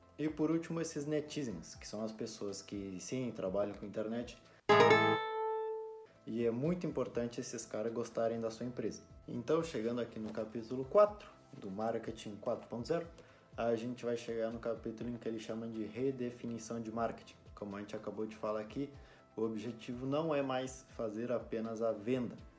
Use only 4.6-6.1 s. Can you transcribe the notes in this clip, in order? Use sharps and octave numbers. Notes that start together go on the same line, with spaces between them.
A2 E3 G#3 G#4
A#4
A4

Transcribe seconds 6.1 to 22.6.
e é muito importante esses caras gostarem da sua empresa. Então, chegando aqui no capítulo 4 do Marketing 4.0, a gente vai chegar no capítulo em que ele chama de redefinição de marketing. Como a gente acabou de falar aqui, o objetivo não é mais fazer apenas a venda,